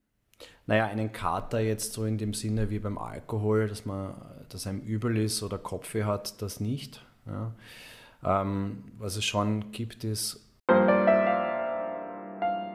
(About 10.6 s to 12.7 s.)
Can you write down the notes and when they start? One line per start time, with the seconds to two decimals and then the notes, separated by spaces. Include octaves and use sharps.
10.69 G2 F3 A#3 C5
10.88 D5
11.07 E5
11.27 F5
12.42 F5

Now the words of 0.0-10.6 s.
Naja, einen Kater jetzt so in dem Sinne wie beim Alkohol, dass man, dass einem übel ist oder Kopfweh hat, das nicht. Ja. Ähm, was es schon gibt, ist,